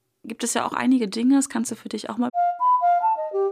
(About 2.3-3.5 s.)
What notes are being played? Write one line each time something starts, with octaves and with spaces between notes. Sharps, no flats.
F5
B5
F5
A5
D#5
G4